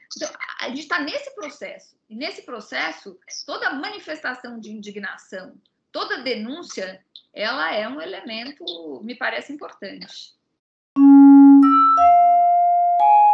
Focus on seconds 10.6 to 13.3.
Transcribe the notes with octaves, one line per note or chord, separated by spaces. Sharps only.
C#4
E6
F5
G#5